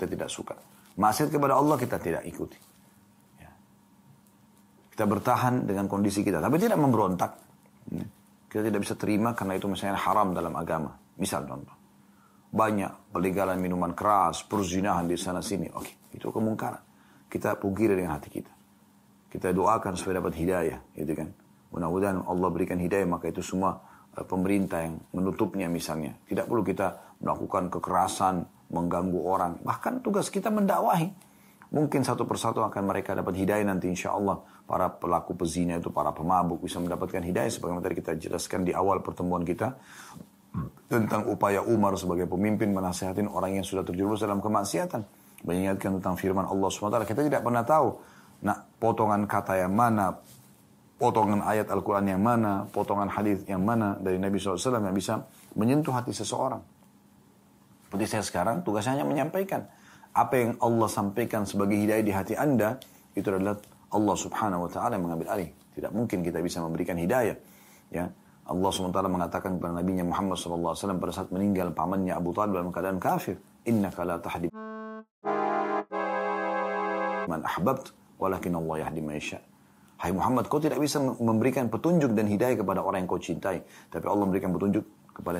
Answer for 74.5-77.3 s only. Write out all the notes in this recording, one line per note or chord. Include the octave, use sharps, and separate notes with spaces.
A3
D#3 G#3 E4 F4 G4 G#4
G3 E4 G#4 C5 C#5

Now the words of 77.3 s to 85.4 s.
man ahbabt, walakin Allah yahdi man Hai Muhammad, kau tidak bisa memberikan petunjuk dan hidayah kepada orang yang kau cintai. Tapi Allah memberikan petunjuk kepada